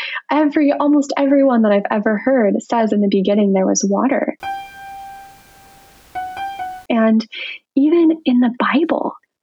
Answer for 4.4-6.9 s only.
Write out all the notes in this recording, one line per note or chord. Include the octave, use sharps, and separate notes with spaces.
G5
F#5
G5
F#5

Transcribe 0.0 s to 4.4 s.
Every, almost everyone that I've ever heard says in the beginning there was water.